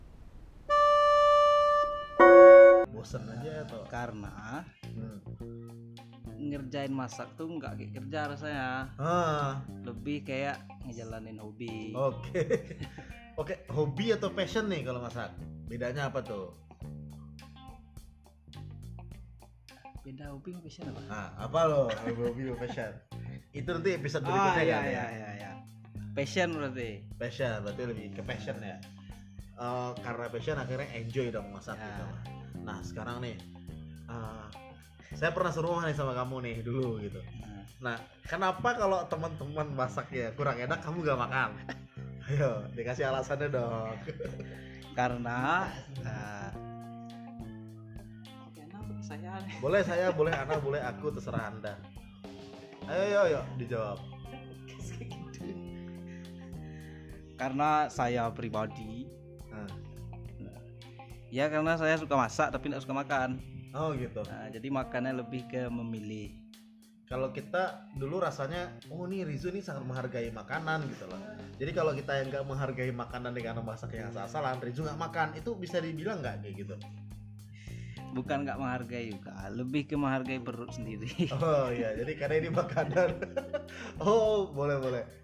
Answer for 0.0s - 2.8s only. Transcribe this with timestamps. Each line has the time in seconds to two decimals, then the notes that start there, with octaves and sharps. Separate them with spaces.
0.69 D5
2.20 F4 C5 C#5 F#5 C#6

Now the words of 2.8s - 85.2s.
Bosen aja atau? karena Hmm. ngerjain masak tuh nggak kayak kerja rasanya Ah, lebih kayak ngejalanin hobi oke. Oke, hobi atau passion nih kalau masak? Bedanya apa tuh? Beda hobi passion apa Ah, apa lo? Hobi passion? Itu nanti episode ah berikutnya iya kan iya ya? iya iya passion berarti Passion, berarti lebih ke passion ya. Eh, karena passion akhirnya enjoy dong masak Ya. gitu. Nah, sekarang nih eh, saya pernah serumah nih sama kamu nih dulu gitu. Nah, Nah, kenapa kalau teman-teman masaknya kurang enak kamu gak makan? Ayo, dikasih alasannya dong. karena bagi saya nih Boleh saya, boleh anak, boleh aku, terserah anda. Ayo, ayo, ayo, dijawab. karena saya pribadi Nah. ya karena saya suka masak tapi tidak suka makan Oh gitu. Nah, jadi makannya lebih ke memilih Kalau kita dulu rasanya, oh nih Rizu ini sangat menghargai makanan gitu loh. Jadi kalau kita yang nggak menghargai makanan dengan masak yang asal-asalan, Rizu nggak makan, itu bisa dibilang nggak kayak gitu? Bukan nggak menghargai juga lebih ke menghargai perut sendiri Oh iya, jadi karena ini makanan. oh boleh boleh.